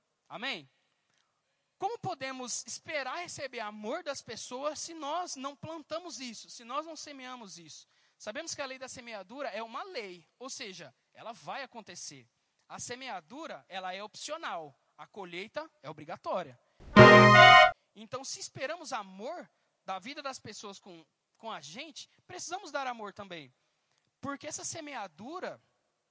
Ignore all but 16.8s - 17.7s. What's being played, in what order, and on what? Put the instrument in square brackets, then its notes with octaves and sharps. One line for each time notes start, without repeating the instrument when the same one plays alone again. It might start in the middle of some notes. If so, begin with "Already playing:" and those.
[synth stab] B2 G#3 [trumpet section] C4 D4 A#4 [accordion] D#5 C6
[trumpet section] F5 F#5